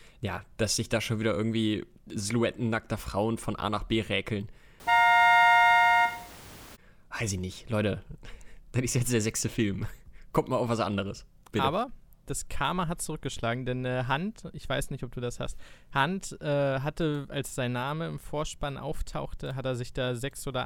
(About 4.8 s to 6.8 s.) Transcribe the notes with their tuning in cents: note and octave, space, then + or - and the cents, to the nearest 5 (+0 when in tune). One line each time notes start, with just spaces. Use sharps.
F5 +30 A#5 +0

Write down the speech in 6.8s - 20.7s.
Weiß ich nicht. Leute, das ist jetzt der sechste Film. Kommt mal auf was anderes. Bitte. Aber das Karma hat zurückgeschlagen, denn äh, Hand, ich weiß nicht, ob du das hast, Hand äh, hatte, als sein Name im Vorspann auftauchte, hat er sich da sechs oder